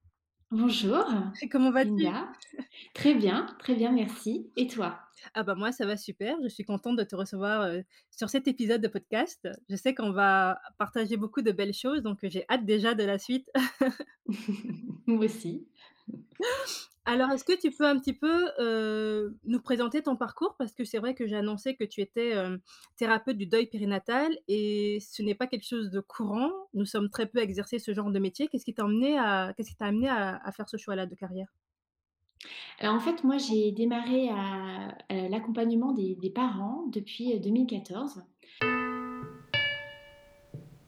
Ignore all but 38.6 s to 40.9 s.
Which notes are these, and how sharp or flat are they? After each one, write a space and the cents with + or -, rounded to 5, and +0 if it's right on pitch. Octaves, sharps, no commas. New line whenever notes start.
B3 +20 A4 +0
D5 -35 A5 +20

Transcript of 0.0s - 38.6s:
Bonjour, Comment vas-tu? Très bien, très bien, merci. Et toi? Ah bah, moi ça va super, je suis contente de te recevoir, sur cet épisode de podcast. Je sais qu'on va partager beaucoup de belles choses, donc j'ai hâte déjà de la suite. Moi aussi. Alors est-ce que tu peux un petit peu, heu, nous présenter ton parcours? Parce que c'est vrai que j'ai annoncé que tu étais, hem, thérapeute du deuil périnatal et ce n'est pas quelque chose de courant. Nous sommes très peu à exercer ce genre de métier. Qu'est-ce qui t'a emmené à qu'est-ce qui t'a amené à faire ce choix-là de carrière? Alors en fait, moi j'ai démarré à l'accompagnement des parents depuis, heu, 2014.